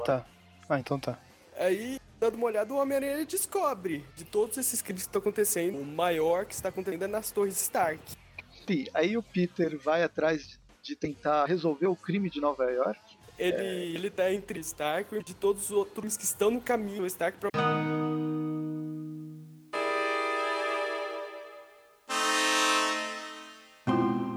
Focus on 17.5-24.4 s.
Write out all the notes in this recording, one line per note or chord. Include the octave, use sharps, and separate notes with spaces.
D#3 B3 D#4 F#5
E4 G4 G#4 A#4 D5
A3 C4 D#4
B2 G#3 C4 E4 F4 C6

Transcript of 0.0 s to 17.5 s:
tá. Ah, então tá. Aí, dando uma olhada, o Homem-Aranha ele descobre de todos esses crimes que estão acontecendo, o maior que está acontecendo é nas Torres Stark. Sim, aí o Peter vai atrás de, de tentar resolver o crime de Nova York. Ele, ele tá entre Stark e de todos os outros que estão no caminho do Stark pra